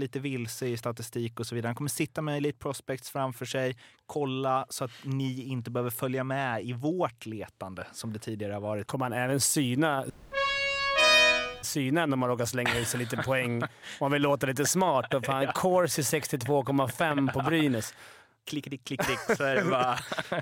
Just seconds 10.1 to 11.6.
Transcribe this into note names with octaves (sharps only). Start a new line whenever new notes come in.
C#5
B3 E4 D#5